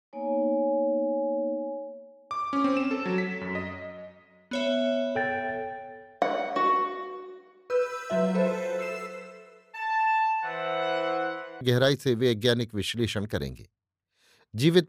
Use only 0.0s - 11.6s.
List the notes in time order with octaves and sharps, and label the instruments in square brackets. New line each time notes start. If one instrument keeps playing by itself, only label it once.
[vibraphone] A#3 B3 D#4 C#5 G#5
[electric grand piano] D6
C#4
C4
E7
A4
F#3
B6
F#2
D#5
[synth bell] B3 C#5 E5
[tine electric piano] A4 G5 A6
[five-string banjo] F#5
F#4
[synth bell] B4 E6 G6
F#3 F4 E5
A4 B4 C5
E6 C7 E7
[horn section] A5
E3 C5 F#5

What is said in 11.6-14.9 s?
गहराई से वैज्ञानिक विश्लेषण करेंगे। जीवित